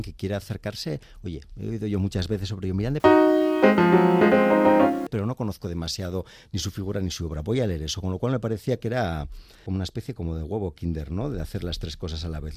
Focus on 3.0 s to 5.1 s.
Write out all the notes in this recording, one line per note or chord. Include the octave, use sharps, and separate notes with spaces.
D#4 F#4
G#3 C4
F3
F#3
F3 G#3
G#3 C4
C4 D#4
C4 D#4
C#4 F4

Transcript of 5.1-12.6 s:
pero no conozco demasiado ni su figura ni su obra. Voy a leer eso, con lo cual me parecía que era como una especie como de huevo kinder, ¿no? De hacer las tres cosas a la vez,